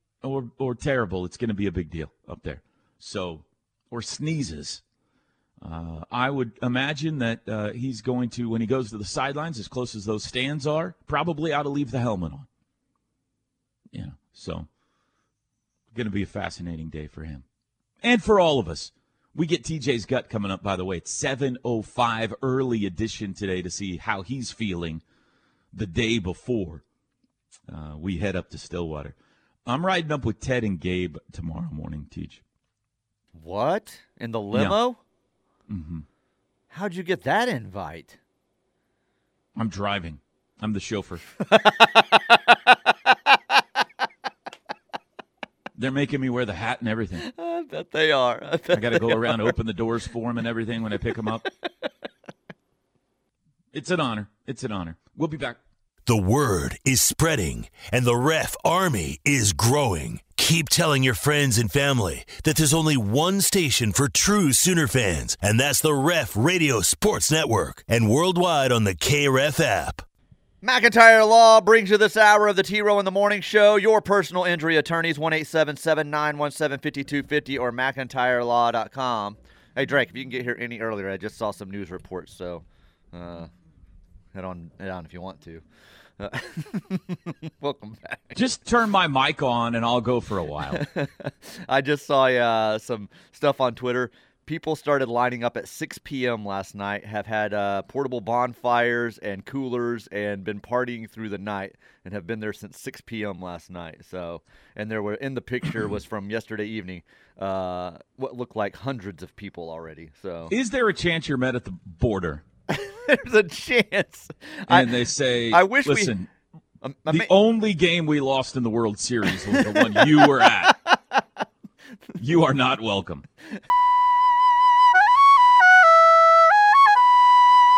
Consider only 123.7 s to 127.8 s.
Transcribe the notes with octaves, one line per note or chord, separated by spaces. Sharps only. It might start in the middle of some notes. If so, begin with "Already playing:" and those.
Already playing: B5
F#5
G#5
B5
C#6
B5
F#5
E5
G#5
C#6
G#5
B5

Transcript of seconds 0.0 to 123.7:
or or terrible, it's going to be a big deal up there. So, or sneezes. Uh, I would imagine that uh, he's going to, when he goes to the sidelines, as close as those stands are, probably ought to leave the helmet on. Yeah, so going to be a fascinating day for him and for all of us. We get TJ's gut coming up, by the way. It's 7.05 early edition today to see how he's feeling the day before uh, we head up to Stillwater. I'm riding up with Ted and Gabe tomorrow morning, Teach. What? In the limo? Yeah. Mm-hmm. How'd you get that invite? I'm driving. I'm the chauffeur. They're making me wear the hat and everything. I bet they are. I, I got to go around, are. open the doors for them and everything when I pick them up. it's an honor. It's an honor. We'll be back. The word is spreading, and the ref army is growing. Keep telling your friends and family that there's only one station for true Sooner fans, and that's the Ref Radio Sports Network, and worldwide on the KREF app. McIntyre Law brings you this hour of the T Row in the Morning Show. Your personal injury attorneys, 1 917 5250 or McIntyreLaw.com. Hey, Drake, if you can get here any earlier, I just saw some news reports, so uh, head on, head on if you want to. welcome back. Just turn my mic on and I'll go for a while. I just saw uh, some stuff on Twitter. People started lining up at 6 p.m. last night, have had uh, portable bonfires and coolers, and been partying through the night, and have been there since 6 p.m. last night. So, and there were in the picture was from yesterday evening. Uh, what looked like hundreds of people already. So, is there a chance you're met at the border? There's a chance. And I, they say, I wish listen, we, um, the ma- only game we lost in the World Series was the one you were at. You are not welcome.